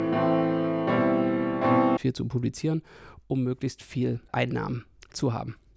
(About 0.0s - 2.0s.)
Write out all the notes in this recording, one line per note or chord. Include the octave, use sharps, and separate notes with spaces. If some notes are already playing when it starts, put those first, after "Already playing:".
Already playing: A2 E3 A3 C4
A2 E3 A3 C4
B2 G3 C4 E4
B2 G3 C4 E4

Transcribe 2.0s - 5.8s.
viel zu publizieren, um möglichst viel Einnahmen zu haben.